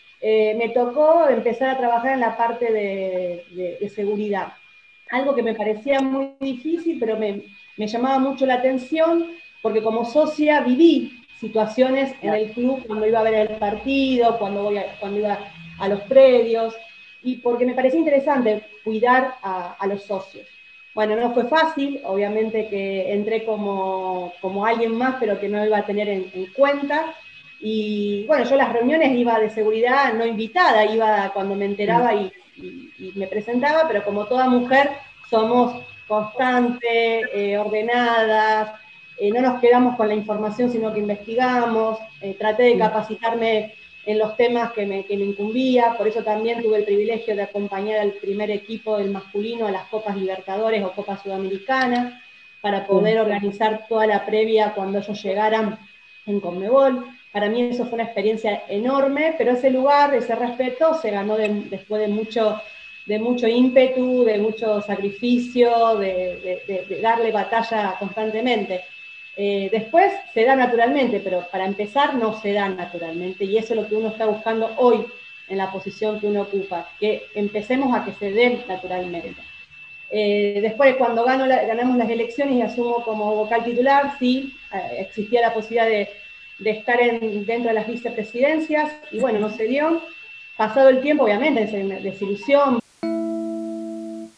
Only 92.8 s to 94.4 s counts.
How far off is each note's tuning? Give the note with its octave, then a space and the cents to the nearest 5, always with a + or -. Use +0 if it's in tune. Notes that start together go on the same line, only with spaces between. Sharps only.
A3 +10 E4 +0 E5 +15